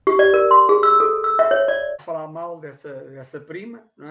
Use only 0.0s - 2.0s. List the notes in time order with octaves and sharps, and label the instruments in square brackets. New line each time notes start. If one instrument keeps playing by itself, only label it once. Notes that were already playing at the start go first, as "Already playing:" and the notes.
[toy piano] G4
D5
A#4
C6
G#4
E6
A4
E6
E5
C#5
D5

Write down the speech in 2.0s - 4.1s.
falar mal dessa, dessa prima, não